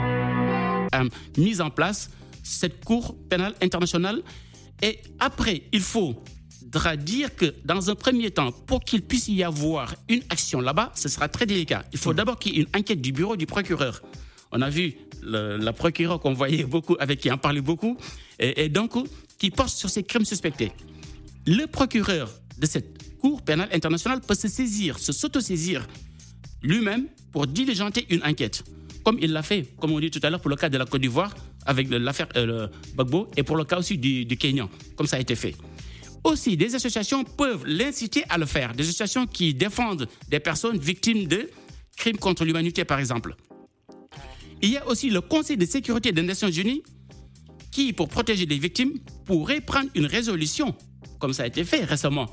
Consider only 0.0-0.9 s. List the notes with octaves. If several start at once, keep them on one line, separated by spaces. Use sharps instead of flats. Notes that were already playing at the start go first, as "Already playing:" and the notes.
Already playing: B1 B2 F#3 B3
F4 G4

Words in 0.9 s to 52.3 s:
a mis en place cette Cour pénale internationale. Et après, il faudra dire que dans un premier temps, pour qu'il puisse y avoir une action là-bas, ce sera très délicat. Il faut mmh. d'abord qu'il y ait une enquête du bureau du procureur. On a vu la procureure qu'on voyait beaucoup, avec qui en parlait beaucoup, et, et donc qui porte sur ces crimes suspectés. Le procureur de cette Cour pénale internationale peut se saisir, se s'autosaisir lui-même pour diligenter une enquête, comme il l'a fait, comme on dit tout à l'heure, pour le cas de la Côte d'Ivoire avec l'affaire euh, Bagbo et pour le cas aussi du, du comme ça a été fait. Aussi, des associations peuvent l'inciter à le faire, des associations qui défendent des personnes victimes de crimes contre l'humanité, par exemple. Il y a aussi le Conseil de sécurité des Nations Unies qui, pour protéger les victimes, pourrait prendre une résolution, comme ça a été fait récemment.